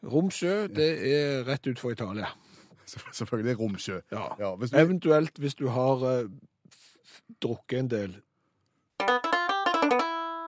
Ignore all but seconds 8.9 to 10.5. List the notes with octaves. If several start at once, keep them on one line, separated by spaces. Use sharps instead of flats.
G3
B3
E4
F4
G4
F4
E4
D4
B3
E4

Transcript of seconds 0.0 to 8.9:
Romsjø, det er rett ut for Italia. Selvfølgelig er Romsjø. Ja. hvis du, Eventuelt hvis du har f- drukket en del